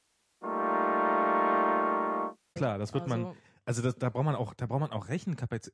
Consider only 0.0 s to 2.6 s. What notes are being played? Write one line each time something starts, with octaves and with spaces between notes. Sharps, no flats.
G3 A3 A#3 D#4 F4 C#6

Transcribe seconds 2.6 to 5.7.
klar, das wird also, man. Also das, da braucht man auch, da braucht man auch Rechenkapazität.